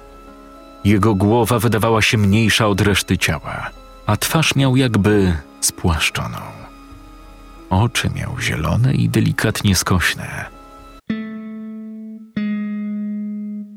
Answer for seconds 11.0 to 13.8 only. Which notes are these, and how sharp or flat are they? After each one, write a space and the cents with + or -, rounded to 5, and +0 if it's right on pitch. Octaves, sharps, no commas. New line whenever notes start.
A3 -10
G#3 +10